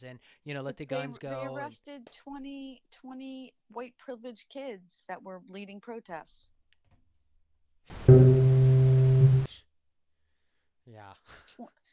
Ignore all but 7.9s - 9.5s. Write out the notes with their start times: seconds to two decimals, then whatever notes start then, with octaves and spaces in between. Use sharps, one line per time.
8.08 C3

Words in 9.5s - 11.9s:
yeah,